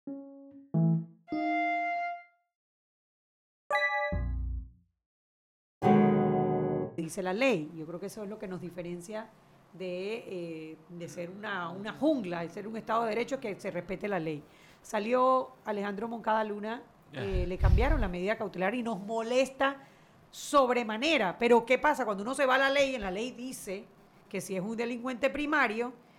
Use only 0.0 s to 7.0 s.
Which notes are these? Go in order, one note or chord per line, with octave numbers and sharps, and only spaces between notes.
C#4
E3 A3
D#4 F5
D5 G#5 B6
A#1 F2
D#2 B2 D3 D#3 F#3 G#3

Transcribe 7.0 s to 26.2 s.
dice la ley. Yo creo que eso es lo que nos diferencia de, eh, de ser una, una jungla, de ser un Estado de Derecho que se respete la ley. Salió Alejandro Moncada Luna, eh, le cambiaron la medida cautelar y nos molesta sobremanera. Pero ¿qué pasa? Cuando uno se va a la ley, en la ley dice que si es un delincuente primario